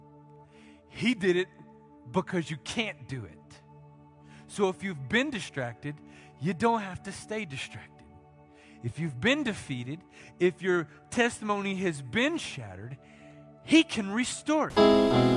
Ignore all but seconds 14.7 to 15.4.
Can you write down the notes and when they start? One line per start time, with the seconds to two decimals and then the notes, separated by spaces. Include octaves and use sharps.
14.77 G#2 G#3 C4 E4 G#4
15.11 B2 G#3 C4